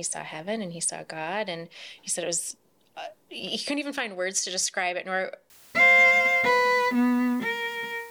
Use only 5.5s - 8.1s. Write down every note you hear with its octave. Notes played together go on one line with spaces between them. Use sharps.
C5 F5
B4
B3
A#4